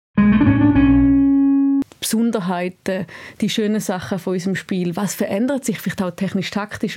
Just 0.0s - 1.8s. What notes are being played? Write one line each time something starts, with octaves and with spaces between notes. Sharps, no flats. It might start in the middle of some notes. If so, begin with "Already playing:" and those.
B1 G#3
A3
D4
A2 C#4
D4
B1 C#4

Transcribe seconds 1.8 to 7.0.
Besonderheiten, die schönen Sachen von unserem Spiel, was verändert sich vielleicht auch technisch-taktisch.